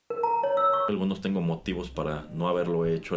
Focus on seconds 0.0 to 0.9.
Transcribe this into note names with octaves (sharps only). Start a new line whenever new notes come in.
A#4
A#5
C#5
E6
C#6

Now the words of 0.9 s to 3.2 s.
Algunos tengo motivos para no haberlo hecho.